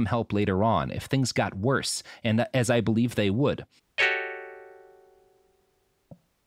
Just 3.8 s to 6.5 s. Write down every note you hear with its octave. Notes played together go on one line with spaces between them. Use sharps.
F#4 G4 A4 C#5 D#5